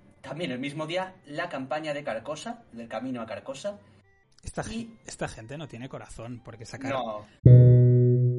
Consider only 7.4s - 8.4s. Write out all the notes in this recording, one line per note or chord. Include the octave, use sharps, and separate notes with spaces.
B2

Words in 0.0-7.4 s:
también el mismo día la campaña de Carcosa, del camino a Carcosa. Esta, Y- esta gente no tiene corazón, porque sacar, No.